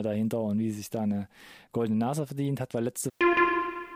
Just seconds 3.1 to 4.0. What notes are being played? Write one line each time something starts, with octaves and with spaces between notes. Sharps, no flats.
F4
F4